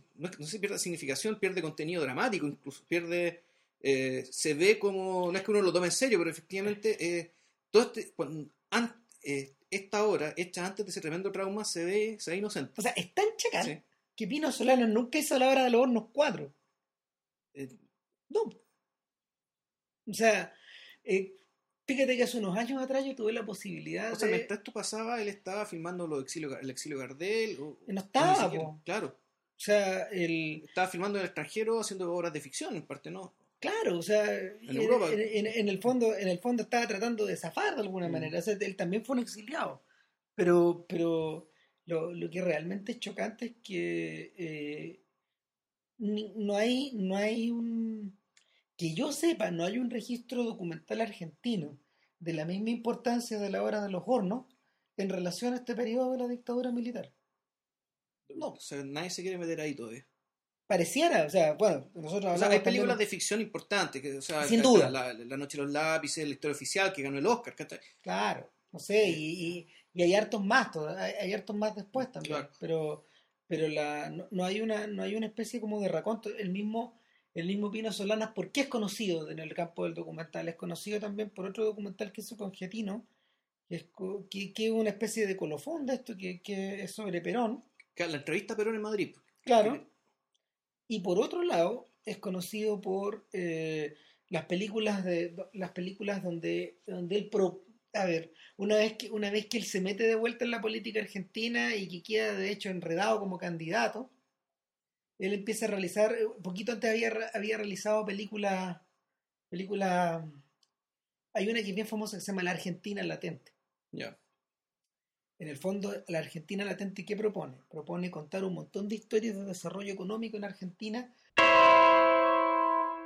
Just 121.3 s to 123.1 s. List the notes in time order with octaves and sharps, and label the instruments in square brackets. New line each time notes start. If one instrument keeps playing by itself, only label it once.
[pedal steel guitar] E4 C5 C#5